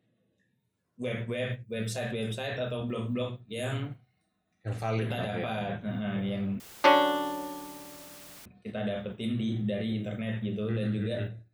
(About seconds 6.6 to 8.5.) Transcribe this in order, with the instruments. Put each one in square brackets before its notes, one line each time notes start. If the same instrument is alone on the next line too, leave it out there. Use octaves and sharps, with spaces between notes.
[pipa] D3 F#3 C#4 D4